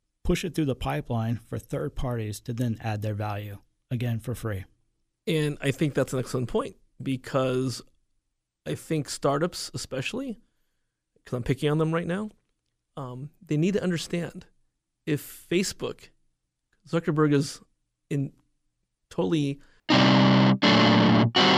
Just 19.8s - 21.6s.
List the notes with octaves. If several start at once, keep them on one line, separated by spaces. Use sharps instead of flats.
C3 G3 C4 D#4
A#2 F#3 A3 D4
D#3 G3 C4 F#4